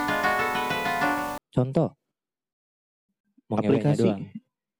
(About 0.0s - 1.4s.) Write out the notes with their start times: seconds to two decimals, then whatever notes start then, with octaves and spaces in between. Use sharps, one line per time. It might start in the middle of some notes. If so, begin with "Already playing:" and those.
Already playing: B3 D4
0.08 G#3 F4
0.23 G#3 F#4
0.39 B3 A4
0.54 B3 B4
0.70 F3 B4
0.85 B3 F4
1.01 F#3 D4
1.17 F#3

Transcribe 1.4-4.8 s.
Contoh. Mau aplikasi doang.